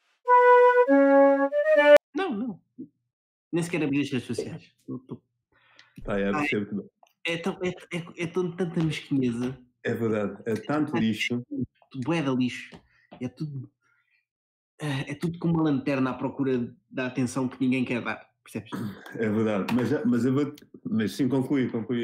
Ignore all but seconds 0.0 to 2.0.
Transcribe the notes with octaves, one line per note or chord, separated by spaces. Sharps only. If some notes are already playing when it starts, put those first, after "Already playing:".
B4
C#4 C#5
D5
D#5
D4 D5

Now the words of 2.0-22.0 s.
Não, Não. Nem sequer abri as redes sociais. Pá, é, Ai. É, tão, é, é, é tão- tanta mesquinheza. é verdade, é tanto lixo. De lixo. É tudo. É tudo com uma lanterna à procura da atenção que ninguém quer dar. Percebes? É verdade, mas, já- mas eu vou. Mas sim, concluí, concluí.